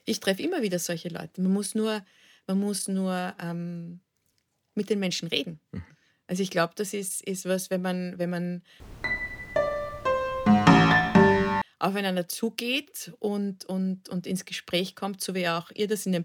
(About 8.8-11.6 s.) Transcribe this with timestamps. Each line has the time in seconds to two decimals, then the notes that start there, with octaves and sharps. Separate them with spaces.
9.04 B6
9.56 D5
10.05 C5
10.46 G#2
10.67 A1
10.91 A6
11.15 G2